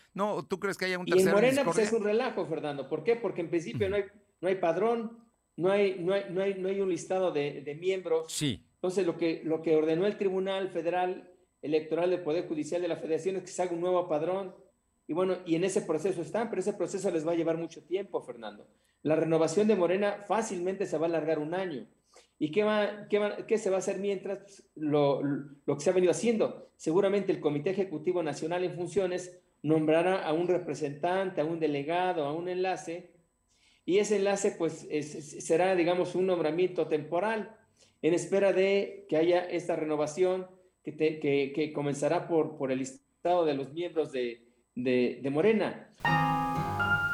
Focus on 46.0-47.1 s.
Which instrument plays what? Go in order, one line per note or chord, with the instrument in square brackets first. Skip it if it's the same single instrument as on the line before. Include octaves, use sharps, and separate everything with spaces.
[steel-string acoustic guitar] D#3 E3 C4 [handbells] G#5 D6 D#6 [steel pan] A#5
[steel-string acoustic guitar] G2 D3 F3
[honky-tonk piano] F6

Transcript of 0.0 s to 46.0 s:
¿No? ¿Tú crees que haya un tercero? Y en Morena pues es un relajo, Fernando. ¿Por qué? Porque en principio no hay, no hay padrón, no hay, no hay, no hay, no hay un listado de, de, miembros. Sí. Entonces lo que, lo que ordenó el Tribunal Federal Electoral del Poder Judicial de la Federación es que se haga un nuevo padrón. Y bueno, y en ese proceso están, pero ese proceso les va a llevar mucho tiempo, Fernando. La renovación de Morena fácilmente se va a alargar un año. ¿Y qué, va, qué, va, qué se va a hacer mientras? Pues, lo, lo, que se ha venido haciendo. Seguramente el Comité Ejecutivo Nacional en Funciones nombrará a un representante, a un delegado, a un enlace, y ese enlace pues será, digamos, un nombramiento temporal en espera de que haya esta renovación que, que, que comenzará por, por el listado de los miembros de, de, de Morena.